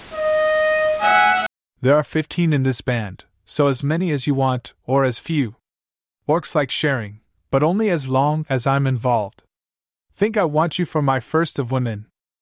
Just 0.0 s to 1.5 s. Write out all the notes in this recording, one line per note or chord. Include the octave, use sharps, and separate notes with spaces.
D#5
E5 F#5 G#5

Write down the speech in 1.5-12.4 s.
There are fifteen in this band, so as many as you want, or as few. Orcs like sharing, but only as long as I'm involved. Think I want you for my first of women.